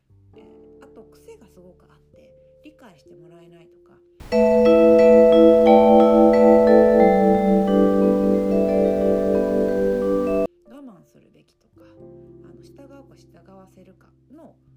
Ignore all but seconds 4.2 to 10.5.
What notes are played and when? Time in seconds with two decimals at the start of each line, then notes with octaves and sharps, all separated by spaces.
4.32 A3 B4 E5
4.65 E4 B4 E5
4.99 A3 B4 E5
5.32 E4
5.66 A3 D5 G5
6.00 E4
6.33 A3 B4 E5
6.67 E4 A4 D5
7.00 G3
7.35 G3
7.67 D4 G4 B4
8.02 B3
8.35 G3
8.51 B4 E5
8.68 G3 A4 D5
8.85 G4 B4
9.01 D4 G4
9.18 A4
9.35 B3 G4
9.68 G3 G4 B4
10.02 D4
10.27 E5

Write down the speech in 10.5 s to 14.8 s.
我慢するべきとかあの従うか従わせるかの